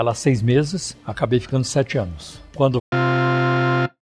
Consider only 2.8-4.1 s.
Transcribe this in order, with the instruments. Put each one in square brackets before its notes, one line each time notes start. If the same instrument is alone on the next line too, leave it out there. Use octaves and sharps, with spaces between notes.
[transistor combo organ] C3 F4